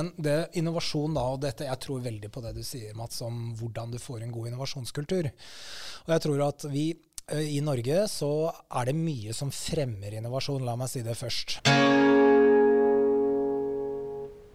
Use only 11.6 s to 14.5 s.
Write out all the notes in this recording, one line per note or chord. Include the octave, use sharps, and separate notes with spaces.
C#3 A#3 C#4 G#4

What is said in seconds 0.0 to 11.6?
Men det innovasjon da, og dette, jeg tror veldig på det du sier, Mats, om hvordan du får en god innovasjonskultur. Og jeg tror at vi I Norge så er det mye som fremmer innovasjon, la meg si det først.